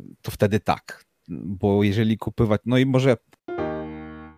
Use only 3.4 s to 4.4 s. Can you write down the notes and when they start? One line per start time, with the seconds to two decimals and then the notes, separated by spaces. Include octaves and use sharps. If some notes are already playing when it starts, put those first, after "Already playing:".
3.48 F4
3.58 D#2 D#3 D#4 G4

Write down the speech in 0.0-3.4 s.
to wtedy tak. Bo jeżeli kupywać, no i może